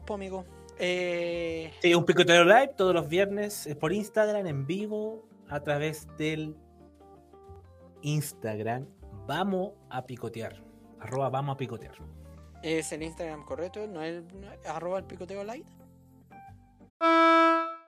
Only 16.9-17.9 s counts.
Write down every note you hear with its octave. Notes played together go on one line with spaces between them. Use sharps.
E4